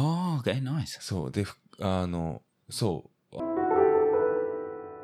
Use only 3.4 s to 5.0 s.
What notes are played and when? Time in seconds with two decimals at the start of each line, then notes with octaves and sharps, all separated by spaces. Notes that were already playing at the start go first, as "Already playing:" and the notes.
Already playing: C4 E4
3.57 F#4
3.70 A4
3.76 G4
3.95 A4
4.13 B4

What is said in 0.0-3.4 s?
ああ、okay, ナイス。そう。で、ふあの、そう。